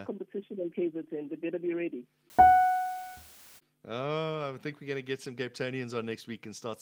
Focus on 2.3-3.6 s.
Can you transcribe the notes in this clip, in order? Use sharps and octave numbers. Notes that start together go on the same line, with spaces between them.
F#5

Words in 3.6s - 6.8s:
Oh, I think we're going to get some Cape Townians on next week and start